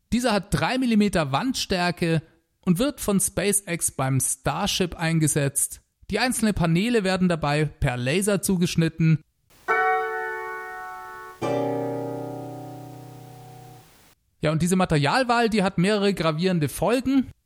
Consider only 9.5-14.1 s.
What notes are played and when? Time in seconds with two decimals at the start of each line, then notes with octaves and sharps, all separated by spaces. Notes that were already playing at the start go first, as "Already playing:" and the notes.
9.68 F#4 A4 F#5
11.41 B2 D#3 C#4 G4 C5 D5